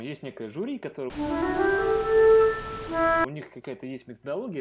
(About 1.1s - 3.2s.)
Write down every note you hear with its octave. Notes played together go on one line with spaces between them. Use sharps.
D4
E4
F#4
G4
A4
A4
E4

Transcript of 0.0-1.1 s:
Есть некое жюри, которое